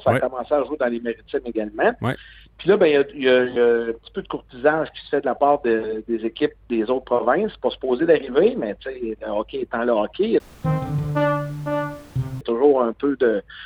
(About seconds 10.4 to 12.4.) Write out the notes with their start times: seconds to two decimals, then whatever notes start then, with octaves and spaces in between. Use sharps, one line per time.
10.64 D#3 C4
10.82 D3
10.98 D3
11.16 D4
11.65 D4
12.16 C3